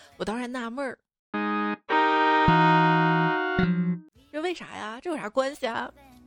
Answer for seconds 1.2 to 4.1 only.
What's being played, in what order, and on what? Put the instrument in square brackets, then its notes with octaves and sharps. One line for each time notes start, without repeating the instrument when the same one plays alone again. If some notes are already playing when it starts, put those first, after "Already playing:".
[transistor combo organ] G#3 D#4
[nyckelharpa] D#4 [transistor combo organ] G4 A#4
[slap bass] E3 [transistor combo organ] F#4 F5
[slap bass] F3 F#3